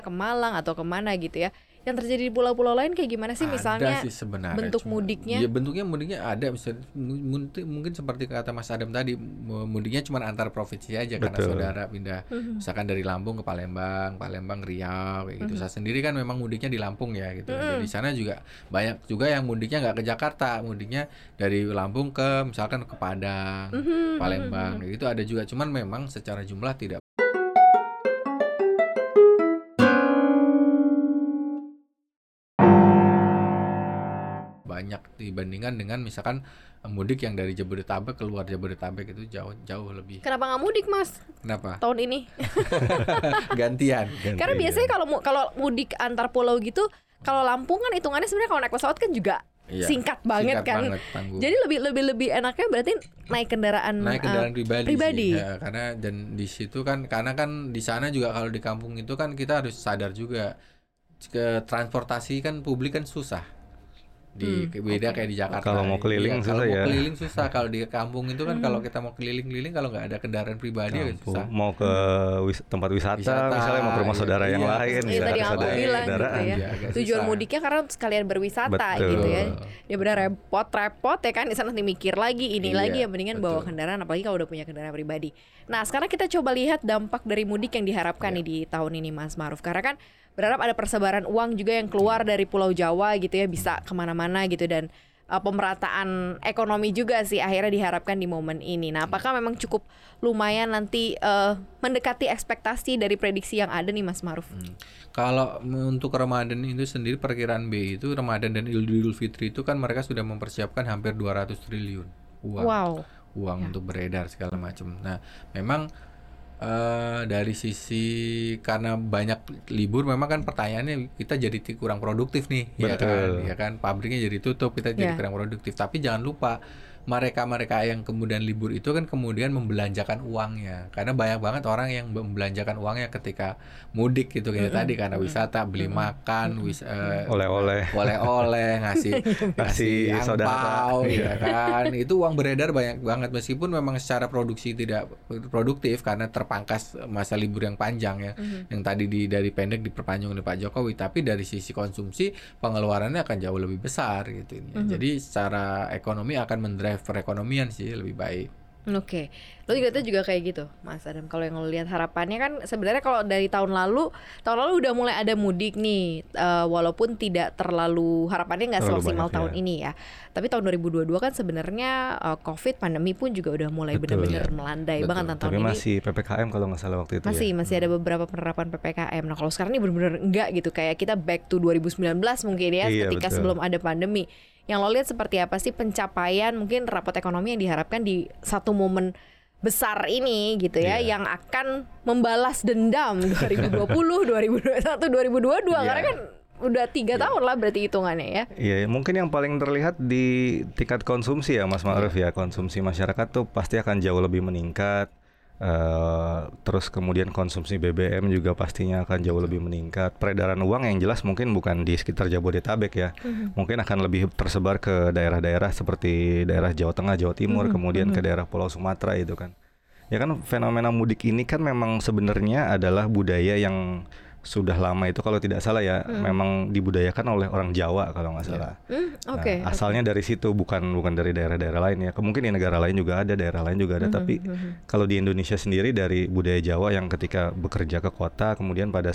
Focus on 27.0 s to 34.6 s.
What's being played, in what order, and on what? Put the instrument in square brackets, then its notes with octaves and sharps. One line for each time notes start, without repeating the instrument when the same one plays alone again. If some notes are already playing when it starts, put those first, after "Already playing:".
[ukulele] B4
F#4
F#5
A#4
C5
C#4
D5
G4
E5
C5
G#4
E4
[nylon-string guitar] B3 C#4 D4 B4 C5
[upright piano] G#1 G2 F3